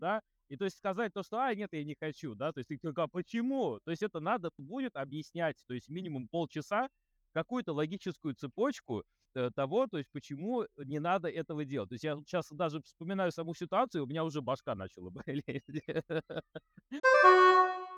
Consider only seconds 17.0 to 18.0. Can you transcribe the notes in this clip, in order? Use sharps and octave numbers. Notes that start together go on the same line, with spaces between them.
C5
D5
F#4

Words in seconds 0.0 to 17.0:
да, и то есть сказать то, что, а, нет, я не хочу, да, то есть ты только, а почему? То есть это надо будет объяснять, то есть минимум полчаса какую-то логическую цепочку, Э, того, то есть почему не надо этого делать. То есть я сейчас даже вспоминаю саму ситуацию, у меня уже башка начала болеть.